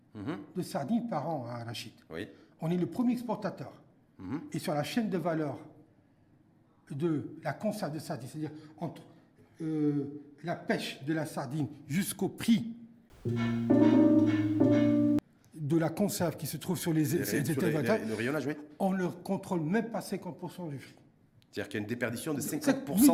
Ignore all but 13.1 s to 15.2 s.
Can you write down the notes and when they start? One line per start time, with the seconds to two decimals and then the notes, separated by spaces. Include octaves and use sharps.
13.25 A#2
13.70 A#2 D4
13.81 D#4
13.93 D4
14.03 D#4
14.15 A2
14.60 A#2 D4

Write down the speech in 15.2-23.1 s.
de la conserve qui se trouve sur les, sur les- les- le rayonnage, oui. on ne contrôle même pas 50% du prix. C'est-à-dire qu'il y a une déperdition de Oui, 50%.